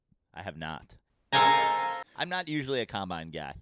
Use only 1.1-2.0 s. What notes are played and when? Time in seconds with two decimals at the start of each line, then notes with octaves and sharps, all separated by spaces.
1.33 A4 C5 F5 G5 G#5 A#5